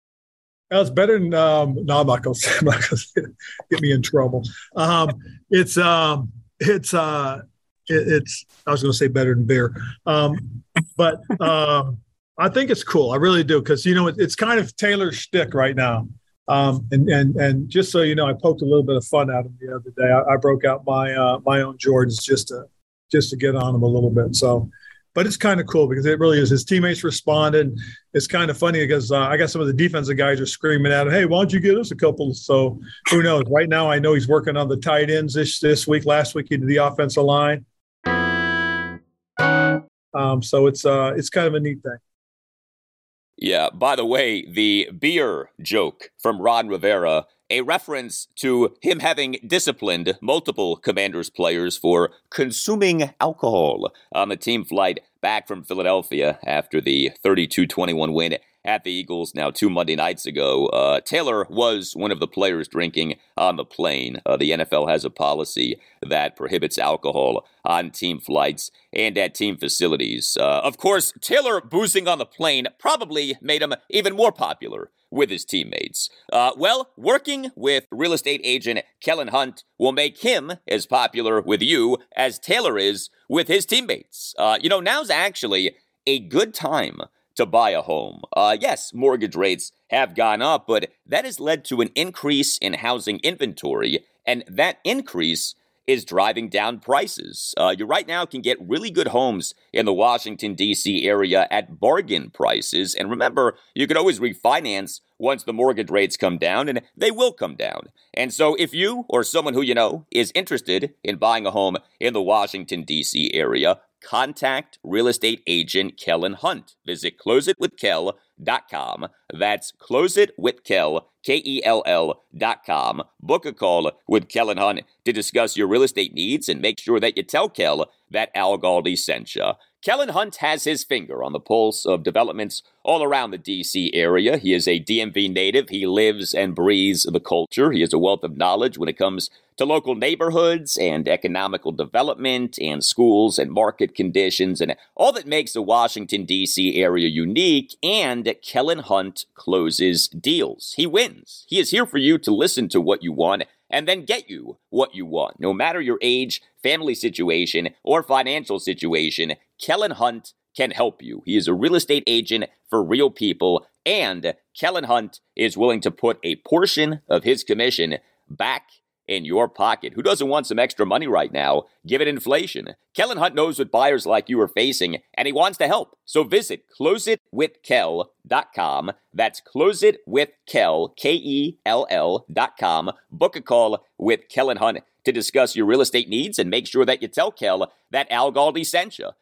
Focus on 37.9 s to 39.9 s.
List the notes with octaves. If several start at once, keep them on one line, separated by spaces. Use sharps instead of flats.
F2 B3 E4
D#3 C#4 B4 C#5 F#5